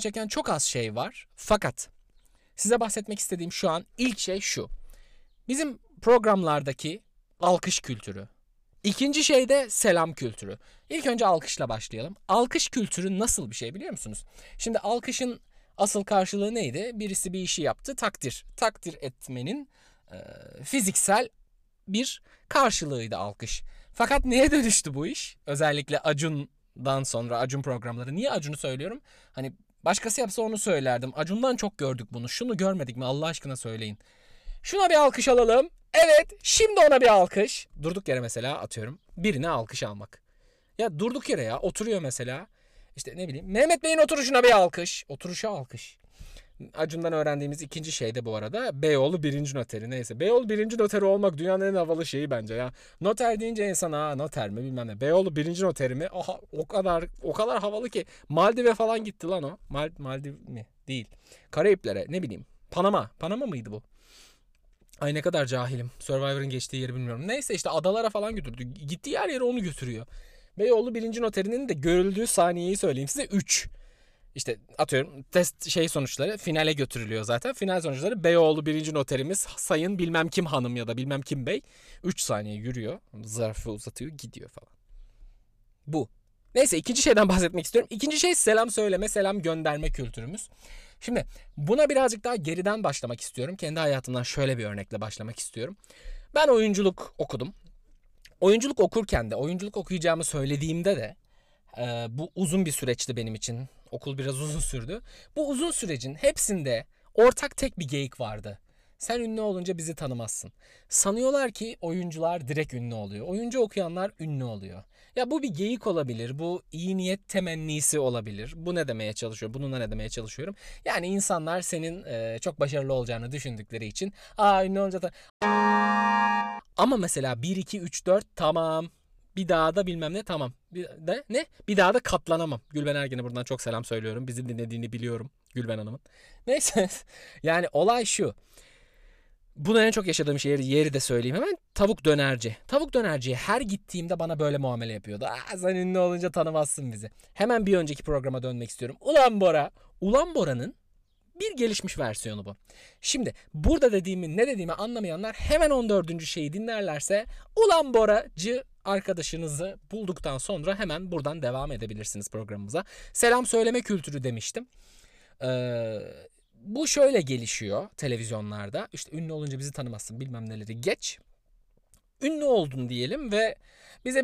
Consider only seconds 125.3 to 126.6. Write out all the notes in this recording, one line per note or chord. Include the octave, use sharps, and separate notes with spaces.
G#3 A#3 C5 G#5 A#5 D6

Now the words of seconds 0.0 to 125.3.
çeken çok az şey var. Fakat size bahsetmek istediğim şu an ilk şey şu. Bizim programlardaki alkış kültürü. İkinci şey de selam kültürü. İlk önce alkışla başlayalım. Alkış kültürü nasıl bir şey biliyor musunuz? Şimdi alkışın asıl karşılığı neydi? Birisi bir işi yaptı, takdir. Takdir etmenin e, fiziksel bir karşılığıydı alkış. Fakat neye dönüştü bu iş? Özellikle Acun'dan sonra Acun programları. Niye Acun'u söylüyorum? Hani başkası yapsa onu söylerdim. Acun'dan çok gördük bunu. Şunu görmedik mi Allah aşkına söyleyin. Şuna bir alkış alalım. Evet şimdi ona bir alkış. Durduk yere mesela atıyorum birine alkış almak. Ya durduk yere ya oturuyor mesela. İşte ne bileyim Mehmet Bey'in oturuşuna bir alkış. Oturuşa alkış. Acun'dan öğrendiğimiz ikinci şey de bu arada Beyoğlu birinci noteri neyse. Beyoğlu birinci noteri olmak dünyanın en havalı şeyi bence ya. Noter deyince insan ha noter mi bilmem ne. Beyoğlu birinci noteri mi? Aha, o kadar o kadar havalı ki. Maldiv'e falan gitti lan o. Mal, Maldiv mi? Değil. Karayipler'e ne bileyim. Panama. Panama mıydı bu? Ay ne kadar cahilim. Survivor'ın geçtiği yeri bilmiyorum. Neyse işte adalara falan götürdü. Gittiği her yere onu götürüyor. Beyoğlu birinci noterinin de görüldüğü saniyeyi söyleyeyim size 3. İşte atıyorum test şey sonuçları finale götürülüyor zaten. Final sonuçları Beyoğlu birinci noterimiz sayın bilmem kim hanım ya da bilmem kim bey 3 saniye yürüyor. Zarfı uzatıyor gidiyor falan. Bu. Neyse ikinci şeyden bahsetmek istiyorum. İkinci şey selam söyleme, selam gönderme kültürümüz. Şimdi buna birazcık daha geriden başlamak istiyorum. Kendi hayatımdan şöyle bir örnekle başlamak istiyorum. Ben oyunculuk okudum. Oyunculuk okurken de, oyunculuk okuyacağımı söylediğimde de e, bu uzun bir süreçti benim için. Okul biraz uzun sürdü. Bu uzun sürecin hepsinde ortak tek bir geyik vardı. Sen ünlü olunca bizi tanımazsın. Sanıyorlar ki oyuncular direkt ünlü oluyor. Oyuncu okuyanlar ünlü oluyor. Ya bu bir geyik olabilir. Bu iyi niyet temennisi olabilir. Bu ne demeye çalışıyor? Bununla ne demeye çalışıyorum? Yani insanlar senin e, çok başarılı olacağını düşündükleri için aa ünlü olunca da